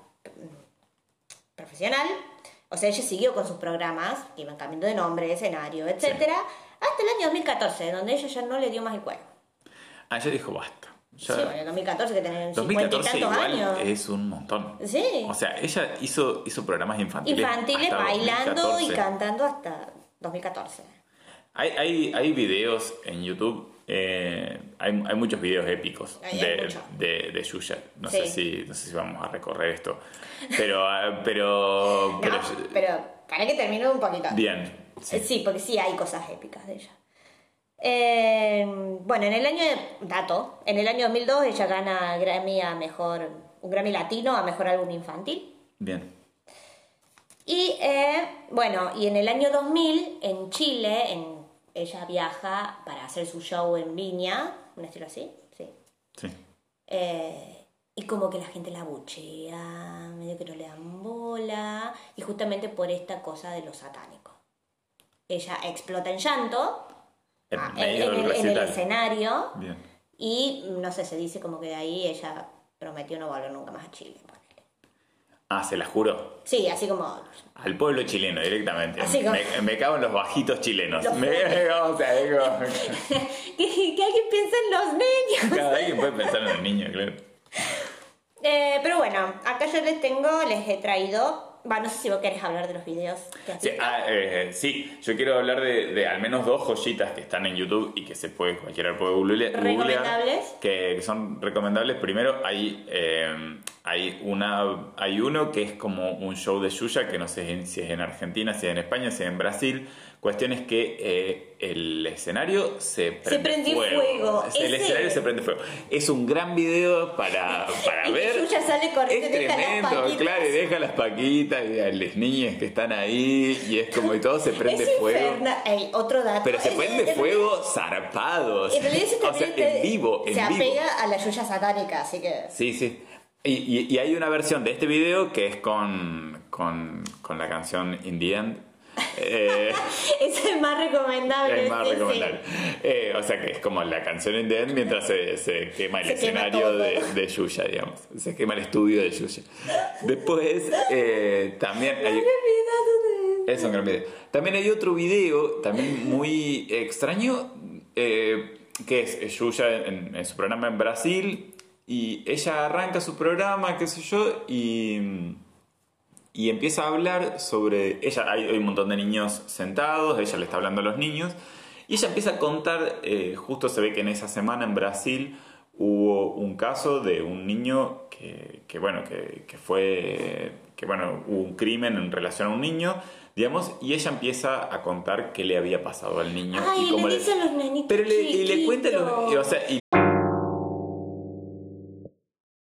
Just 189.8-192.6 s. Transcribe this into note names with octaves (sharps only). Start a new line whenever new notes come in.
G2 D#3 F#3 F4